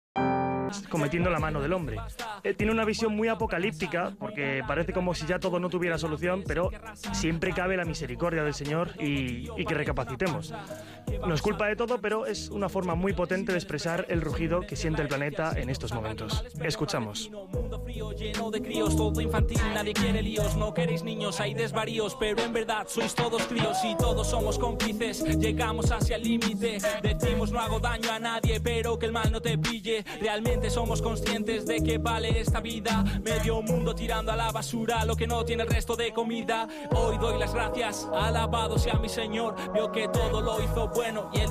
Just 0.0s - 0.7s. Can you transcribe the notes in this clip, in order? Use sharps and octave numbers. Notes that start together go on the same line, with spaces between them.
F2 C3 G3 G5